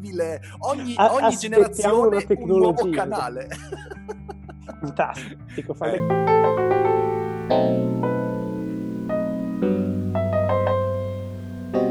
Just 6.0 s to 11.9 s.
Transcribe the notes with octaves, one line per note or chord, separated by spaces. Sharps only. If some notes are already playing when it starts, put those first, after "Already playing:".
Already playing: A2 E3 A3 C5
G4
A4
C5
F#4
G4
A4
B2 F#3 A3 C4 D#4
B4
D#5
G2 F#3 B3
E5
D#5
C5
C5
B2 G3 C4 F#4 D#5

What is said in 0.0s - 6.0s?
incredibile. Ogni, ogni generazione un nuovo canale. Fantastico, eh.